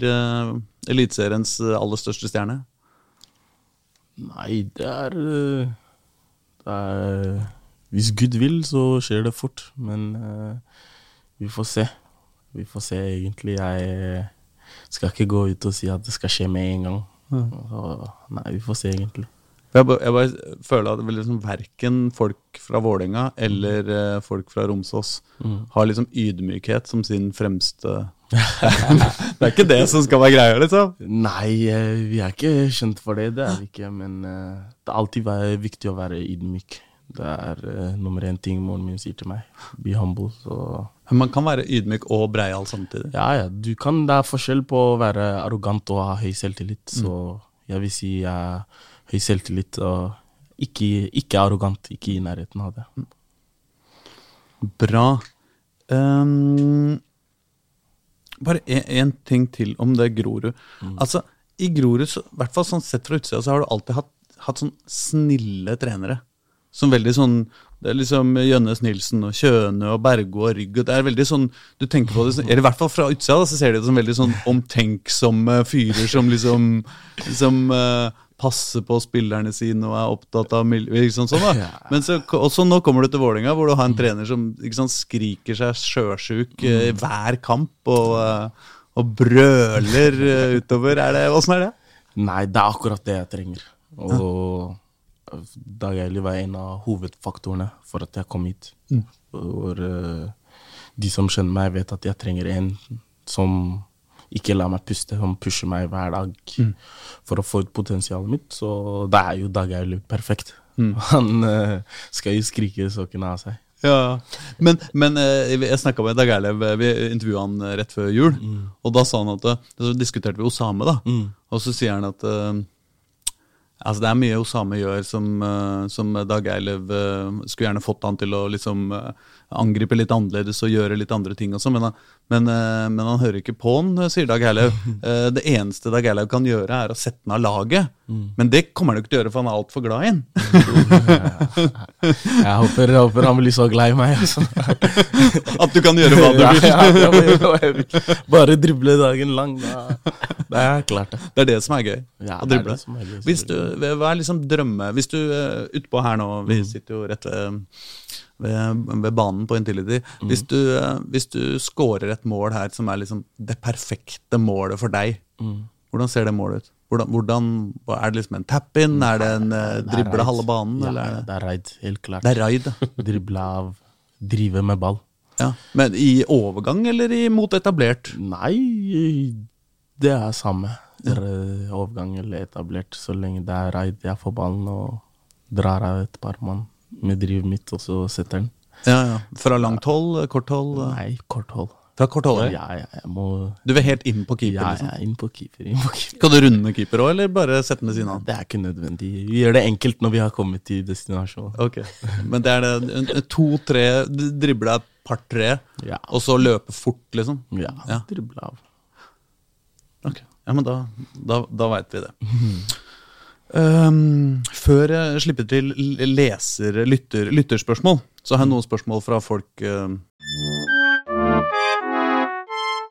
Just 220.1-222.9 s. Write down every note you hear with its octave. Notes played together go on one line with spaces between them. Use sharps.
D2 A6
C#4 G6
D#2 A3 F4 D5
G#4 C5 D#5 D6
C4 E4 F#4 G#4
A4 C6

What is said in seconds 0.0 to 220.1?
uh, Eliteseriens eh, aller største stjerne? Nei, det er, eh, det er Hvis Gud vil, så skjer det fort. Men eh, vi får se. Vi får se, egentlig. Jeg skal ikke gå ut og si at det skal skje med en gang. Så, nei, vi får se, egentlig. Jeg, bare, jeg bare føler at liksom verken folk fra Vålerenga eller eh, folk fra Romsås Mm. har liksom ydmykhet som sin fremste Det er ikke det som skal være greia, liksom. Nei, eh, vi er ikke kjent for det. Det er vi ikke. Men eh, det er alltid viktig å være ydmyk. Det er uh, nummer én ting moren min sier til meg. Be humble. Så Men man kan være ydmyk og breial samtidig. Ja, ja. Du kan, det er forskjell på å være arrogant og ha høy selvtillit. Så jeg vil si jeg har høy selvtillit og ikke, ikke arrogant. Ikke i nærheten av det. Bra. Um, bare én ting til om det Grorud. Altså, I Grorud, i hvert fall sånn sett fra utsida, så har du alltid hatt, hatt sånn snille trenere. Som veldig sånn Det er liksom Jønnes Nilsen og Kjøne og Bergo og Rygg. Det er veldig sånn Du tenker på det Eller i hvert fall fra utsida, da, så ser de det som veldig sånn omtenksomme fyrer som liksom liksom uh, passer på spillerne sine og er opptatt av sant, sånn, da. Men så, også nå kommer du til Vålinga hvor du har en trener som sant, skriker seg sjøsjuk uh, i hver kamp og, uh, og brøler uh, utover. Er det, Åssen er det? Nei, det er akkurat det jeg trenger. Og Dag Eili var en av hovedfaktorene for at jeg kom hit. Hvor uh, de som kjenner meg, vet at jeg trenger en som ikke lar meg puste, som pusher meg hver dag for å få ut potensialet mitt. Så da er jo Dag Eili perfekt. Han uh, skal jo skrike sokkene av seg. Ja, Men, men eh, jeg snakka med Dag Eilev, eh, vi intervjua han eh, rett før jul. Og da sa han at eh, Så diskuterte vi Osame, da. Mm. Og så sier han at eh, Altså Det er mye Osame gjør som, eh, som Dag Eilev eh, skulle gjerne fått han til å liksom eh, angripe litt annerledes og gjøre litt andre ting også, men, han- Men, eh, men han hører ikke på han, eh, sier Dag Erlaug. Eh, Det eneste Dag Herlaug kan gjøre, er å sette han av laget. Men det kommer han jo ikke til å gjøre, for han er altfor glad i han. Jeg håper, jeg håper han blir så glad i meg. Altså. At du kan gjøre hva du vil. ja, Bare drible dagen lang. Da er klart det. Det er det som er gøy. Ja, å drible. gøy, Hvis du, hva er liksom drømme Hvis du utpå her nå Vi sitter jo rett ved, ved, ved banen på Intility. Hvis du, eh, hvis du scorer et mål her som er liksom det perfekte målet for deg, hvordan ser det målet ut? Hvordan, hvordan, er det liksom en tap-in? Er det en er drible halve banen? Ja, eller er det, er raid, helt klart. det er raid, ja. Drible av Drive med ball. ja. Men i overgang eller i, mot etablert? Nei, det er samme. Det er eh, overgang eller etablert. Så lenge det er raid, jeg får ballen og drar av et par mann med drivet mitt, og så setter den. Ja, ja. Fra langt hold? Kort hold? Nei, kort hold. Fra kort hold? Ja, ja, jeg må Du vil helt inn på keeper? Ja, liksom? ja, inn på keeper. Inn på keeper. Kan du runde keeper òg, eller bare sette den ved siden av? Det er ikke nødvendig. Vi gjør det enkelt når vi har kommet til destinasjonen. Ok, Men det er det to-tre Drible et par-tre, Ja. og så løpe fort, liksom? Ja, Ja. drible av. Ok, Ja, men da, da, da veit vi det. Um, før jeg slipper til leser, lytter, lytterspørsmål, så har jeg noen spørsmål fra folk uh,